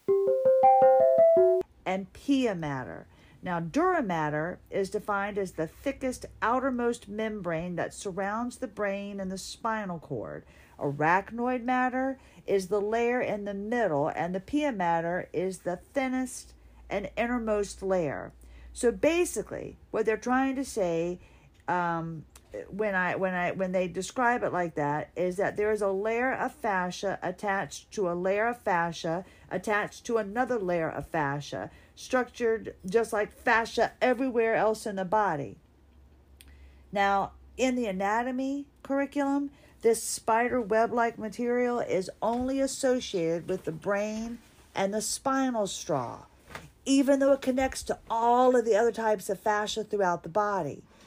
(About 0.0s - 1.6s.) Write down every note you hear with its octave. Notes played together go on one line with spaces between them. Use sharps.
G4
C5
C5
G5
C5
E5
E5
F#4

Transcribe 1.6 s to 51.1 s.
and pia mater. Now, dura mater is defined as the thickest outermost membrane that surrounds the brain and the spinal cord. Arachnoid matter is the layer in the middle, and the pia mater is the thinnest and innermost layer. So basically, what they're trying to say um, when I when I when they describe it like that is that there is a layer of fascia attached to a layer of fascia attached to another layer of fascia, structured just like fascia everywhere else in the body. Now, in the anatomy curriculum, this spider web-like material is only associated with the brain and the spinal straw, even though it connects to all of the other types of fascia throughout the body.